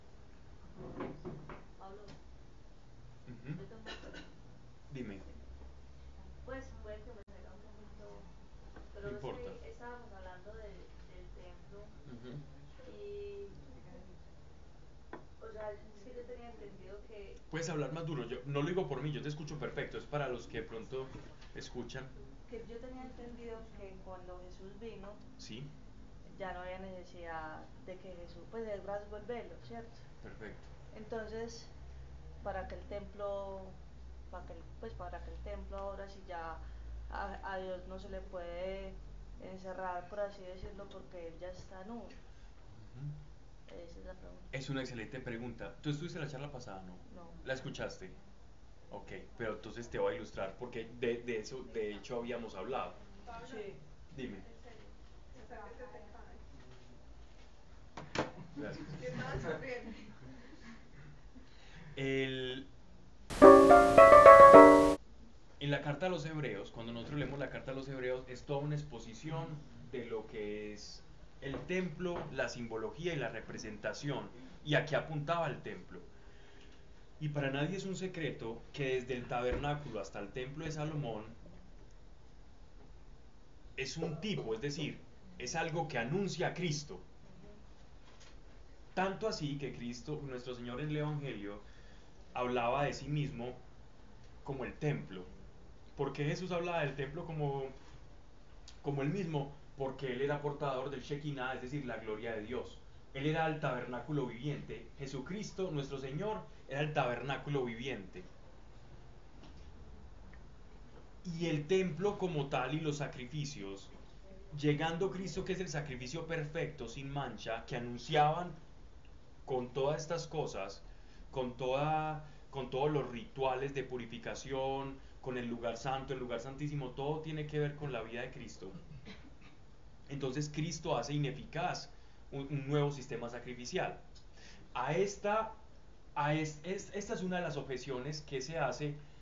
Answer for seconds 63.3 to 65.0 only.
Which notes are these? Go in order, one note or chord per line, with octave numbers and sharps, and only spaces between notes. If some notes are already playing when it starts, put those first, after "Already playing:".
C#4 E4 G4 C#5 D5
D5 F5
C#5 E5
D5
C#5 E5
C#5
D4 G4 A#4 C#5 E5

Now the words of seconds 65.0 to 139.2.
la carta a los hebreos, cuando nosotros leemos la carta a los hebreos, es toda una exposición de lo que es el templo, la simbología y la representación, y a qué apuntaba el templo. Y para nadie es un secreto que desde el tabernáculo hasta el templo de Salomón es un tipo, es decir, es algo que anuncia a Cristo. Tanto así que Cristo, nuestro Señor en el Evangelio, hablaba de sí mismo como el templo. ¿Por qué Jesús hablaba del templo como, como el mismo? Porque Él era portador del Shekinah, es decir, la gloria de Dios. Él era el tabernáculo viviente. Jesucristo, nuestro Señor, era el tabernáculo viviente. Y el templo como tal y los sacrificios, llegando Cristo que es el sacrificio perfecto, sin mancha, que anunciaban con todas estas cosas, con, toda, con todos los rituales de purificación, con el lugar santo, el lugar santísimo, todo tiene que ver con la vida de Cristo. Entonces Cristo hace ineficaz un, nuevo sistema sacrificial. A esta, a esta es una de las objeciones que se hace